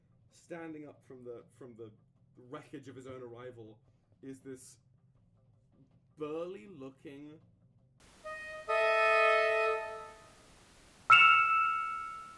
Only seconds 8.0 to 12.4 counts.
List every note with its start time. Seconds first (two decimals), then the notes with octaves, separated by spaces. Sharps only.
8.25 D#5
8.68 A4 D#5 E5 D#6
11.10 E6 F6 C#7 E7 F7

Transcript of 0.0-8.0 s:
standing up from the from the wreckage of his own arrival, is this burly-looking,